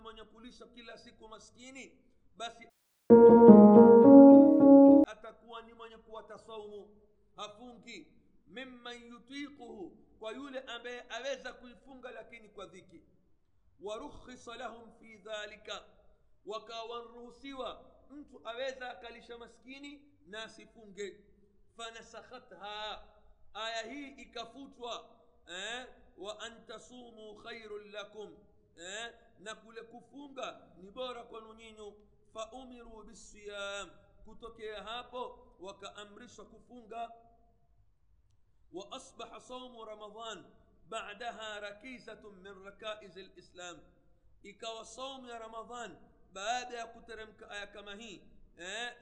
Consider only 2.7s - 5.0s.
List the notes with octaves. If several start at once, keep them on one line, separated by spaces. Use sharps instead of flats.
A#3
A#3
G#3
A#3
C#4
D#4
C#4
D#4